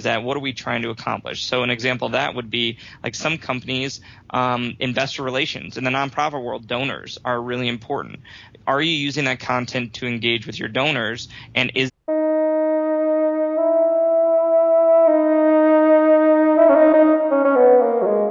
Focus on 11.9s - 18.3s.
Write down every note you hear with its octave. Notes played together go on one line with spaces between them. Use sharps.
D#4
E4
D#4
E4
C#4
D#4
D#4
C#4
C#4
B3
A#3
F#3
G#3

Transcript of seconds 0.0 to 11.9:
as that what are we trying to accomplish? So an example of that would be like some companies, um, investor relations in the nonprofit world, donors are really important. Are you using that content to engage with your donors? And is